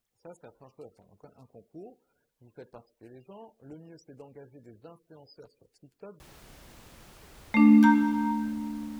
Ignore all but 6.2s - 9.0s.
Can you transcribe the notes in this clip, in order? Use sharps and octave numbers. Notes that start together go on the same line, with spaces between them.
A3 D4
A#5 G6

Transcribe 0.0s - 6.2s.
Ça, c'est la première chose. Donc, un concours, vous faites participer les gens. Le mieux, c'est d'engager des influenceurs sur TikTok.